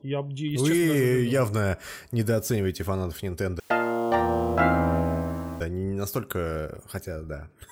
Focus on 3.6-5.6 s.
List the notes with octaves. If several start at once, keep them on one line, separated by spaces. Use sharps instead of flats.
A#2 D#5 F5 A5
E2 D5 G5 A#5
E3 C4 D#4 E5 F5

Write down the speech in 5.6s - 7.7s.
Они не настолько... Хотя, да.